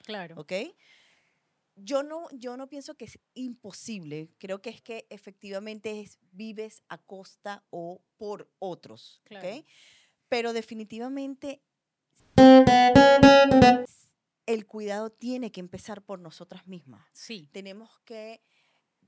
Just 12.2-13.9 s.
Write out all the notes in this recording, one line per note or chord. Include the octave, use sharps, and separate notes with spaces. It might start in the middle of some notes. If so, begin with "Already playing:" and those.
C4
B3
C#4
C#4
C4
B3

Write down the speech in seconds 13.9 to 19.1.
el cuidado tiene que empezar por nosotras mismas. Sí, Tenemos que